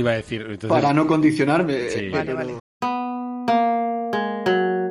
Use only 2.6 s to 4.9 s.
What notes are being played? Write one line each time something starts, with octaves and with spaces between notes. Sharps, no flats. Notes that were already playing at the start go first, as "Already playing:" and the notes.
B3
A#3
G#3
F#3